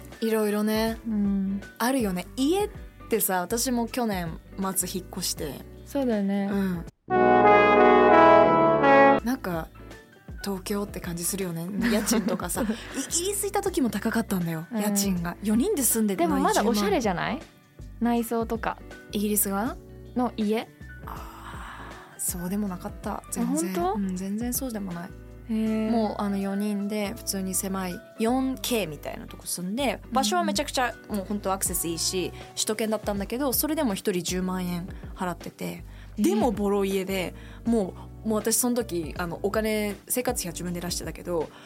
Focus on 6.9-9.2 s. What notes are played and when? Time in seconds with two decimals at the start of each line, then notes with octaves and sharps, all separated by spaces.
7.10 B1 B2 G#3 F#4
7.43 G#4
7.76 F#4
8.11 E4
8.44 D2 D3 A3 E4
8.79 C#4